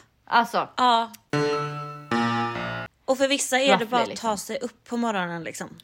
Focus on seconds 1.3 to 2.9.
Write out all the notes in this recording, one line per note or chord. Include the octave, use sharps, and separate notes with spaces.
D3
E6
A#2
A#1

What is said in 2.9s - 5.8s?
och för vissa är det bara att liksom. ta sig upp på morgonen liksom.